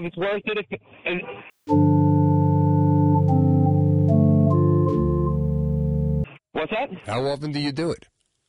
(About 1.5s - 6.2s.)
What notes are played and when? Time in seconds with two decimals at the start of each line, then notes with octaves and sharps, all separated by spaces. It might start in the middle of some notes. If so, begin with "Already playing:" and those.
1.69 G2 D3 F3 D4
3.29 C4
4.10 A3
4.51 F4
4.90 D2 D3 F3 F4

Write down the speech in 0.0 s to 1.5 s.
if it's worth it, if, and,